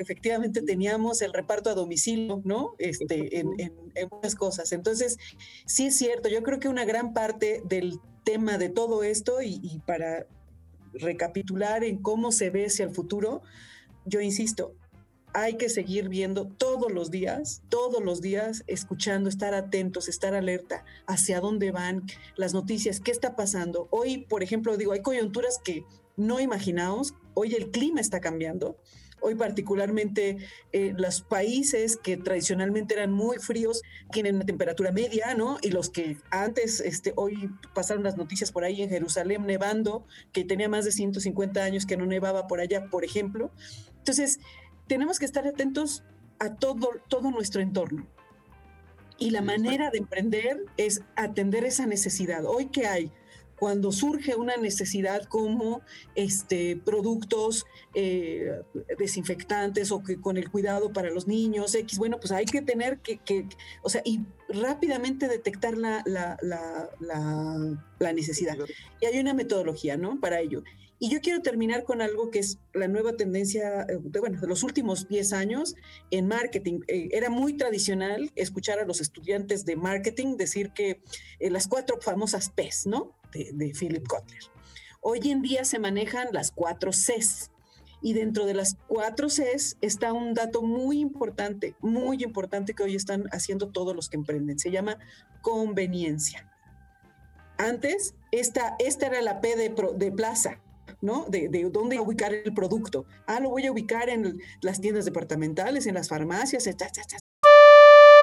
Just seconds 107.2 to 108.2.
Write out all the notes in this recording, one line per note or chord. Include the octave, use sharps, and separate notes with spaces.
D5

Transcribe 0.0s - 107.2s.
efectivamente teníamos el reparto a domicilio, ¿no? Este, en, muchas cosas. Entonces, sí es cierto, yo creo que una gran parte del tema de todo esto, y, y para recapitular en cómo se ve hacia el futuro, yo insisto, hay que seguir viendo todos los días, todos los días, escuchando, estar atentos, estar alerta hacia dónde van las noticias, qué está pasando. Hoy, por ejemplo, digo, hay coyunturas que no imaginamos, hoy el clima está cambiando. Hoy particularmente eh, los países que tradicionalmente eran muy fríos tienen una temperatura media, ¿no? Y los que antes, este, hoy pasaron las noticias por ahí en Jerusalén nevando, que tenía más de 150 años que no nevaba por allá, por ejemplo. Entonces, tenemos que estar atentos a todo, todo nuestro entorno. Y la manera de emprender es atender esa necesidad. Hoy que hay, cuando surge una necesidad como este, productos eh, desinfectantes o que con el cuidado para los niños, X, bueno, pues hay que tener que, o sea, y rápidamente detectar la, la, la necesidad. Y hay una metodología, ¿no? Para ello. Y yo quiero terminar con algo que es la nueva tendencia eh, de, bueno, de los últimos 10 años en marketing. Eh, era muy tradicional escuchar a los estudiantes de marketing decir que eh, las cuatro famosas P's, ¿no? De, Philip Kotler. Hoy en día se manejan las cuatro Cs. Y dentro de las cuatro Cs está un dato muy importante, muy importante que hoy están haciendo todos los que emprenden. Se llama conveniencia. Antes, esta, esta era la P de, de plaza, ¿no? De, dónde ubicar el producto. Ah, lo voy a ubicar en las tiendas departamentales, en las farmacias.